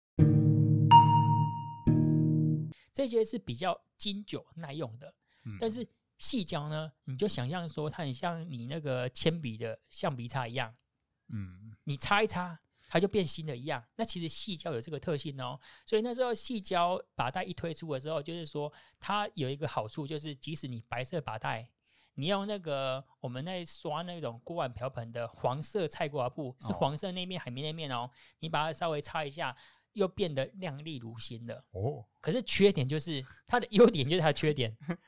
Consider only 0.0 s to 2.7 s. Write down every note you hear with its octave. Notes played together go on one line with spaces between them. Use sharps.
A2 D3 D#3
A#5
A#2 D#3